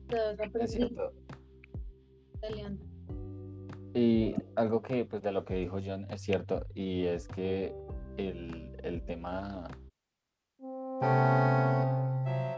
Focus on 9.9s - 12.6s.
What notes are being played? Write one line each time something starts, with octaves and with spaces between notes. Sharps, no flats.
C4
C3 A3 B3 C#4 G5 A5
F3 F#3 E5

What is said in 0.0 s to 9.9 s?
Y algo que, pues, de lo que dijo John es cierto, y es que el, el tema,